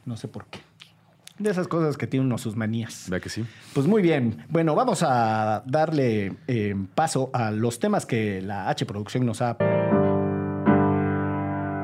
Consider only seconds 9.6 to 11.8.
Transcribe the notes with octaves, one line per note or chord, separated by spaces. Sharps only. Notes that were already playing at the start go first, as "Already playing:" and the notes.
Already playing: A2 E3 G3 A#4 C5 D5
D5
G2 D3 G3
G2 D3 G3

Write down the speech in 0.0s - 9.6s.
No sé por qué. De esas cosas que tienen uno sus manías. Vea que sí. Pues muy bien. Bueno, vamos a darle eh, paso a los temas que la H Producción nos ha